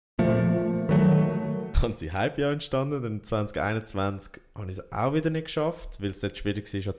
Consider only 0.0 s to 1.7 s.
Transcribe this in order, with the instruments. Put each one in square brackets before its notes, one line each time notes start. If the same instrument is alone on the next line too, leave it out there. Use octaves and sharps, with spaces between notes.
[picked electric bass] A#2 F3 A3
D#3 F#3 A3